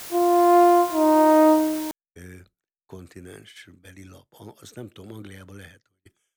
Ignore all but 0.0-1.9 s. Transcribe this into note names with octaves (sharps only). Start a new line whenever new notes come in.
F4
D#4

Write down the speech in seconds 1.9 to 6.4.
ö, kontinensbeli lap. Azt nem tudom, Angliában lehet, hogy